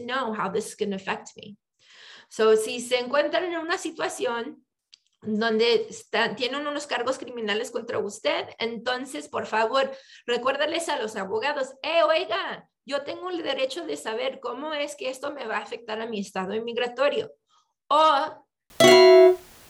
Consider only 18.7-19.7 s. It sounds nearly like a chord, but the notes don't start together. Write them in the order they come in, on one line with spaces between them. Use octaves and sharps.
E5 F#4 F5 E4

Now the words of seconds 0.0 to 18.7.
know how this to affect me. So, si se encuentran en una situación donde tienen unos cargos criminales contra usted, entonces, por favor, recuérdales a los abogados, eh, oiga, yo tengo el derecho de saber cómo es que esto me va a afectar a mi estado inmigratorio. O